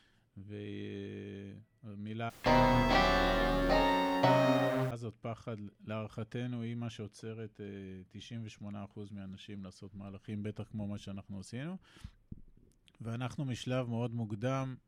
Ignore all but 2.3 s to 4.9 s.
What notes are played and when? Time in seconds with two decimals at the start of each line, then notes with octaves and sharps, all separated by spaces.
2.46 D#1 B2 D#3 C5 E5
2.91 C4 C#4 E4 F#4 G4
3.70 C4 A4 D#5 G#5 A#5
4.23 C3 F#3 D#5 E5 F#5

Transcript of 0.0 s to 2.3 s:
והמילה